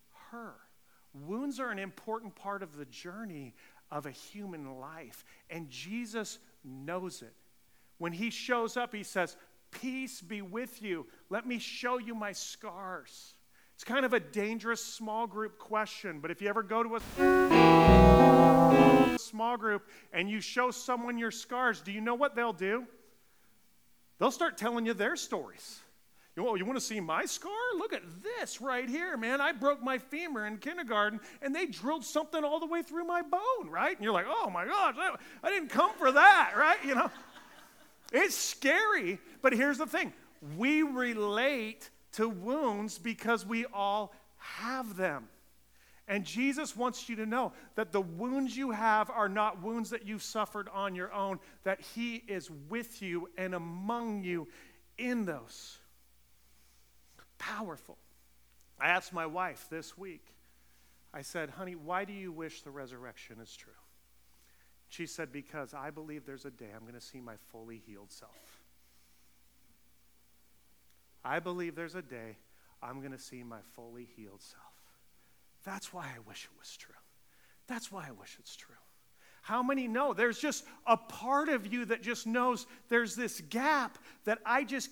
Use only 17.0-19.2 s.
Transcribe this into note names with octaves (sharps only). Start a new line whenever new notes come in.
C#4 F#4
E3 A#3 E4 F#4 G4
B1 B2 D#4
C4
C#3 B3 E4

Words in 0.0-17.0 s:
her. Wounds are an important part of the journey of a human life, and Jesus knows it. When he shows up, he says, Peace be with you. Let me show you my scars. It's kind of a dangerous small group question, but if you ever go to a